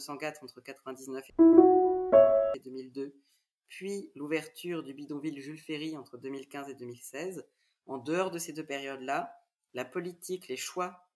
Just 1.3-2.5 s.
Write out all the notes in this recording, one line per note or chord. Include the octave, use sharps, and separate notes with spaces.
E4
E4
F#4
C#5 E5